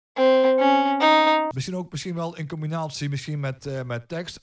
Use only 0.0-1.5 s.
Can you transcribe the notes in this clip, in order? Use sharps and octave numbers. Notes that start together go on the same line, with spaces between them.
C4
C#4
D#4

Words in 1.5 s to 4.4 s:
Misschien ook misschien wel in combinatie misschien met, eh, met tekst.